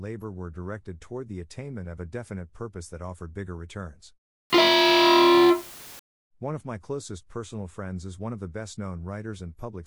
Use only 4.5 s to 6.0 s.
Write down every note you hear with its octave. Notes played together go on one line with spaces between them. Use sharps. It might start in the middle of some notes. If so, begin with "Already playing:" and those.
F4 E5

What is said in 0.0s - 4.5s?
labor were directed toward the attainment of a definite purpose that offered bigger returns.